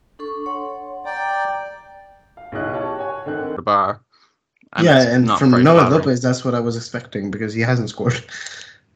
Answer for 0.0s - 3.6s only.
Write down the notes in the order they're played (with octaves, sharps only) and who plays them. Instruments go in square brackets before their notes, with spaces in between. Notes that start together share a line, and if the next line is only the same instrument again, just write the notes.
[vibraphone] D4 A4 C#6
C#5 F#5 C6
[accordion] D5 G5 [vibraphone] A#5
[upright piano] F5
B1 C#3 C#4 E4 D#5 F#6
G4 C#5 A5
C#5 F#5 G#5
D3 D#3 C4 F#6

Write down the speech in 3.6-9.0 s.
the bar. yeah, and from Noah flattering. Lopez, that's what I was expecting because he hasn't scored.